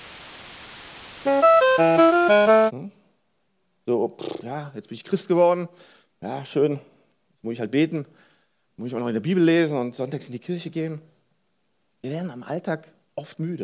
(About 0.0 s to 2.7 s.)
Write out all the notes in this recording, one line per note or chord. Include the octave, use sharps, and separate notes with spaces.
C#4
E5
C5
E3
E4
F4
G#3
A3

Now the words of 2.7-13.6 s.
Ne? So, pff, ja, jetzt bin ich Christ geworden, ja, schön, jetzt muss ich halt beten, muss ich auch noch in der Bibel lesen und sonntags in die Kirche gehen. Wir werden am Alltag oft müde.